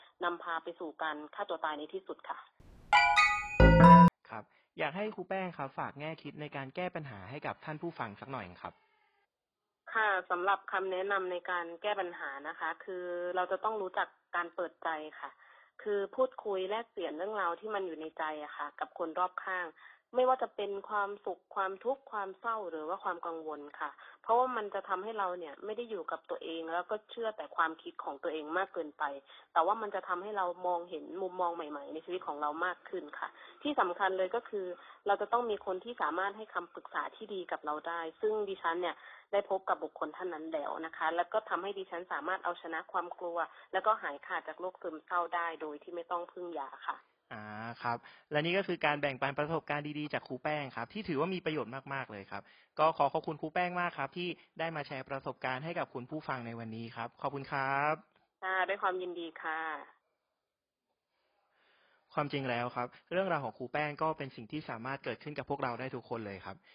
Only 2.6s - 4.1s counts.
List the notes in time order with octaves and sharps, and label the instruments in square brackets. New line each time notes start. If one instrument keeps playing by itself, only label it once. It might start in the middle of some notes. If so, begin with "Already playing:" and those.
[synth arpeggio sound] F5 B5 D7 [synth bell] G#5
[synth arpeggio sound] D#6 B6 C#7 [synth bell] D#7
[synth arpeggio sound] A1 [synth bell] C5
[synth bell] F3 B5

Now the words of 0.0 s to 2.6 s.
นำพาไปสู่การฆ่าตัวตายในที่สุดค่ะ